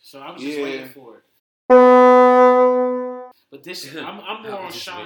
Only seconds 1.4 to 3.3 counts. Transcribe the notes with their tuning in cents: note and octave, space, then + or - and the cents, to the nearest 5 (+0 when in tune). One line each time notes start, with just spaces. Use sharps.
B3 +25